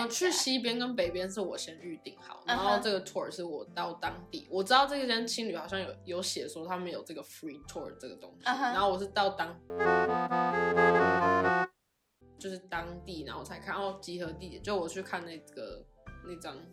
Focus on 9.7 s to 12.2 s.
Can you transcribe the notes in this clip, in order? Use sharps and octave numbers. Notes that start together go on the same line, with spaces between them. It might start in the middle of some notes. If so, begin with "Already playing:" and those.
Already playing: F2
G#4
F3 F#4
F3 B3
F3 B3
F2 G#4
F3 G#4
G#4
F#2 F#4
F#2 F4
F3 F#4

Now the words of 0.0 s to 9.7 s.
呃，去西边跟北边是我先预定好，然后这个 tour 是我到当地，我知道这间青旅好像有有写说他们有这个 free tour 这个东西，嗯然后我是到当